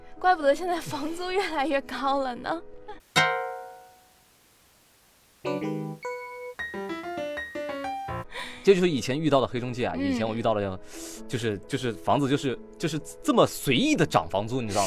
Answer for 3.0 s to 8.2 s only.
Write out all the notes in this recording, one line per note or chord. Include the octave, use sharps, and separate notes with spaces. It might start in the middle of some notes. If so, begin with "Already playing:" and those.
A#4 C5 E5 F#5
C#3 F#3 D4 B4 D6
D#3 G#3 G4 B4
B4 C#7
A#6
G3
E4
F4
D4
A#6
D4
C#4
G5
A#1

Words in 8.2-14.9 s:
这就是以前遇到的黑中介啊。嗯以前我遇到了，就是就是房子就是就是这么随意的涨房租，你知道吗？